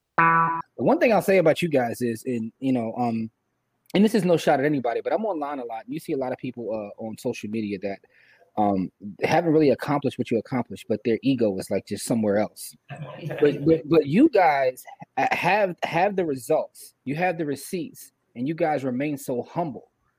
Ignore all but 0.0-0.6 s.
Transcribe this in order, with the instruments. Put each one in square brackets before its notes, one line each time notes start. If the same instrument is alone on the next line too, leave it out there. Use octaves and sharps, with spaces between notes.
[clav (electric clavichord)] E3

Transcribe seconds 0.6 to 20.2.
The one thing I'll say about you guys is, in you know, um, and this is no shot at anybody, but I'm online a lot. And you see a lot of people uh, on social media that um haven't really accomplished what you accomplished, but their ego is like just somewhere else. but, but but you guys have have the results, you have the receipts, and you guys remain so humble.